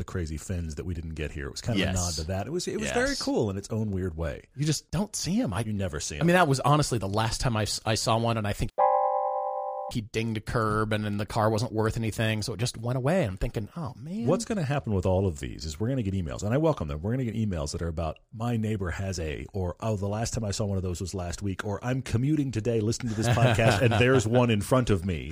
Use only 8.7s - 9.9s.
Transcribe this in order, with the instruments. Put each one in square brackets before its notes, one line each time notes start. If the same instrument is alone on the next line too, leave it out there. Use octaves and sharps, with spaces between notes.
[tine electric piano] C5 D5 G5 G#5 B5 C6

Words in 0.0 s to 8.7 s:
the crazy fins that we didn't get here. It was kind of Yes. a nod to that. It was it was Yes. very cool in its own weird way. You just don't see him. I You never see him. I mean, that was honestly the last time I, I saw one, and I think